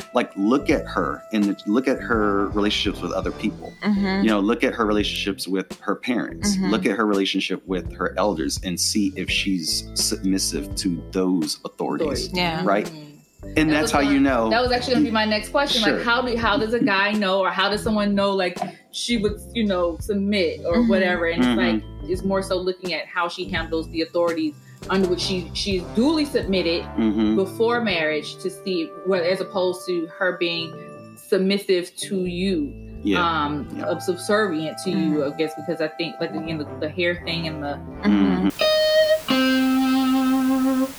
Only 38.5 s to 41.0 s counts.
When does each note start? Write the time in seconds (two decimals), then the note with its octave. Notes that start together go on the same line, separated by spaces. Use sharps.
38.61 D#5
39.30 C4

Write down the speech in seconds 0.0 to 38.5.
like look at her and look at her relationships with other people Mhm. you know look at her relationships with her parents Mhm. look at her relationship with her elders and see if she's submissive to those authorities Yeah. Right. Mm. And That that's how gonna- you know That was actually gonna be my next question. Sure. Like, how do how does a guy know, or how does someone know, like she would, you know, submit or Mhm. whatever? And Mhm. it's like it's more so looking at how she handles the authorities under which she she's duly submitted Mhm. before marriage to see what, as opposed to her being submissive to you, yeah um, Yeah. subservient to you. I guess because I think like again the, the hair thing and the Mhm.